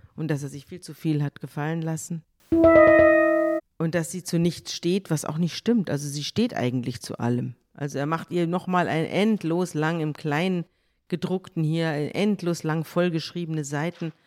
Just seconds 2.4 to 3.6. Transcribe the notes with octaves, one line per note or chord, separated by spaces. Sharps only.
E4
E5
D#5
D#5
D#5